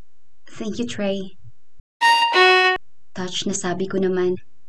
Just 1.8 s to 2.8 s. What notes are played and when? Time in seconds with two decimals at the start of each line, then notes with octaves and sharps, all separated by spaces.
2.02 A#5
2.33 F#4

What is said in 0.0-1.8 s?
Thank you, Trey.